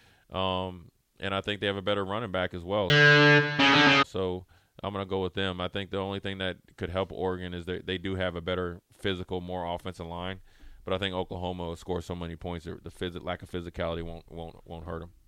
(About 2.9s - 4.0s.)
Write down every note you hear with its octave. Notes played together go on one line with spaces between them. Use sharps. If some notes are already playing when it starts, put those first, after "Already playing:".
Already playing: D3
C#3
D3
C#3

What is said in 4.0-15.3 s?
So I'm gonna go with them. I think the only thing that could help Oregon is that they do have a better physical, more offensive line. But I think Oklahoma will score so many points. that The phys- lack of physicality won't won't won't hurt them.